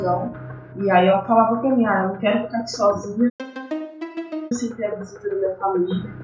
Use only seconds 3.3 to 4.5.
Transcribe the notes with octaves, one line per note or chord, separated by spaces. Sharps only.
C4 C5
C4 C5
D#4 D#5
E4 E5
E4 E5
D#4 D#5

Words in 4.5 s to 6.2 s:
sem ter a visita da minha família,